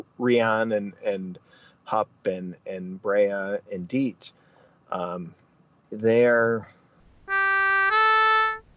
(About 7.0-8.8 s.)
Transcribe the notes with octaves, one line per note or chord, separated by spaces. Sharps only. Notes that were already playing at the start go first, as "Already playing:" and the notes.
G4
A4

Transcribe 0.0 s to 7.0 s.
Rian and, and Hupp and, and Brea and Deet, um, they're